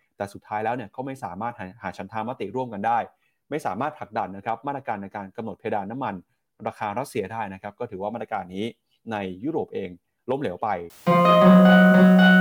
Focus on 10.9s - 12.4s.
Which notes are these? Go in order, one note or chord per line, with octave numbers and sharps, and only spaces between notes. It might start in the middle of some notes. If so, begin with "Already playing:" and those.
F3
D#5
F#3
F#5
F#3
F#5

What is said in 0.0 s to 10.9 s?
แต่สุดท้ายแล้วเนี่ยก็ไม่สามารถหาชันทามติร่วมกันได้ไม่สามารถผลักดันนะครับมาตรการในการกำหนดเพดานน้ำมันราคารัสเซียได้นะครับก็ถือว่ามาตรการนี้ในยุโรปเองล้มเหลวไป